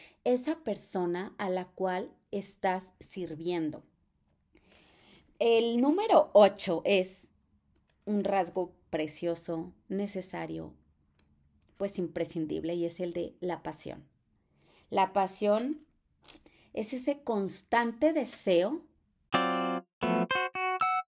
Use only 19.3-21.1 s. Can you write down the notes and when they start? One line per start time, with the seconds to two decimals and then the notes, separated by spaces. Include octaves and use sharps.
19.34 F#3 C4 F4 D5
20.03 F3 F#3 A3 B3
20.31 F#4 C5
20.55 F#4
20.81 F#5 E6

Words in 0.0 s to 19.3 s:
esa persona a la cual estás sirviendo. El número 8 es un rasgo precioso, necesario, pues imprescindible, y es el de la pasión. La pasión es ese constante deseo